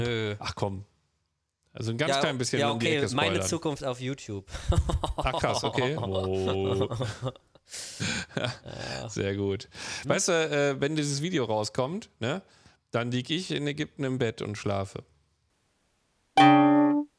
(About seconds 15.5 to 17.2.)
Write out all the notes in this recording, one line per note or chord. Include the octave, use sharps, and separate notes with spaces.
C#3 D4 G5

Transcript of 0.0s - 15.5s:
Nö. Ach komm. Also ein ganz ja, klein bisschen ja, um die okay, Ecke meine. Zukunft auf YouTube. Ach krass, okay. Oh. Sehr gut. Weißt du, äh, wenn dieses Video rauskommt, ne, dann liege ich in Ägypten im Bett und schlafe.